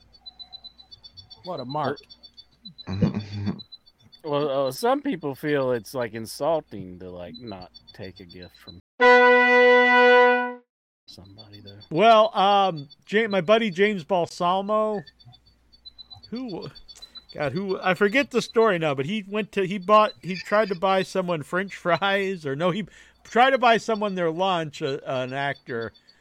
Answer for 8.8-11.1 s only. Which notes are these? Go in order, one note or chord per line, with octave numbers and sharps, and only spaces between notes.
B3 B4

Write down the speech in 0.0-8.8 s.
What a mark. Well, uh, some people feel it's like insulting to like not take a gift from